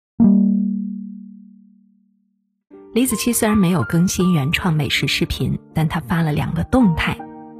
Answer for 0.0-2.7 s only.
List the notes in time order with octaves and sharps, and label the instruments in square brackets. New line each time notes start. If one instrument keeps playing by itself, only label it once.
[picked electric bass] G3 A3 A#3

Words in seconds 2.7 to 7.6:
李子柒虽然没有更新原创美食视频，但他发了两个动态，